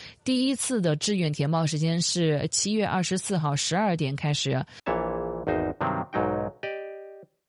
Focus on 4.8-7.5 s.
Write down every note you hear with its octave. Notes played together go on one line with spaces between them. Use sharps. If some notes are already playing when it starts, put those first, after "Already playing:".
A#1 A#2 E3 C#5 E5 A5
G#1 E2 D#4 C5
G2 C3 D#3 F#3 C4
B1 G#2 F#3 D#4 G5
G4 D5 D#5